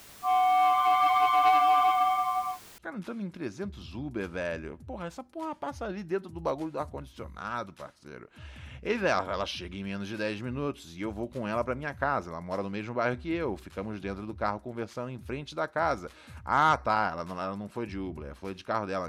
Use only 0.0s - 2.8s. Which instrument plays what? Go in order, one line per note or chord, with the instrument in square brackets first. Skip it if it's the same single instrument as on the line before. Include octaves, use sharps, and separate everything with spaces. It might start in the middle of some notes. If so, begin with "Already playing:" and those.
[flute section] F#5 C6 D6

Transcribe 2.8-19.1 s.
caras entrando em 300 Uber, velho. Porra, essa porra passa ali dentro do bagulho do ar-condicionado, parceiro. Ele, ela chega em menos de 10 minutos e eu vou com ela pra minha casa. Ela mora no mesmo bairro que eu. Ficamos dentro do carro conversando em frente da casa. Ah, tá. Ela não, ela não foi de Uber, foi de carro dela